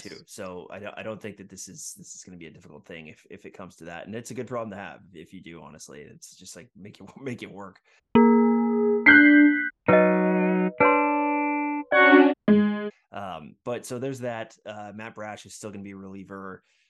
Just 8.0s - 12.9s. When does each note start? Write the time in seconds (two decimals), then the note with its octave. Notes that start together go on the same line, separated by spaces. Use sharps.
8.15 A#3 G#4
9.06 D4 F#6 G6 B6 C7
9.88 F#3 D#4 B4 D#5
10.80 D4 B4 C#5 C6
11.92 C#4 D4 F#4 D5 F#5 A#5 C#6
12.48 G#3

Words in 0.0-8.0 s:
too. So I don't I don't think that this is this is going to be a difficult thing if if it comes to that. And it's a good problem to have if you do. Honestly, it's just like make it make it work.